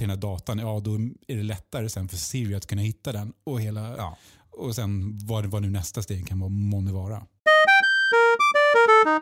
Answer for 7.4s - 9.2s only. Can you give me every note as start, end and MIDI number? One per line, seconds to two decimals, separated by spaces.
7.47 7.64 75
7.68 7.80 79
7.83 8.11 91
8.12 8.34 70
8.40 8.51 86
8.55 8.73 74
8.74 8.85 70
8.88 9.02 69
9.05 9.17 63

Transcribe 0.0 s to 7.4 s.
den här datan, ja då är det lättare sen för Siri att kunna hitta den och, hela, ja. och sen vad, vad nu nästa steg kan vara, månne vara.